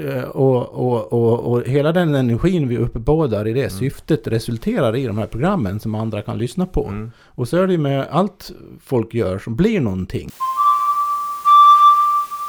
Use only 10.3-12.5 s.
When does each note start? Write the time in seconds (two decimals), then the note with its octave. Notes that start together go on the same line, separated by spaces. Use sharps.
10.40 C6
10.57 D6
11.46 D6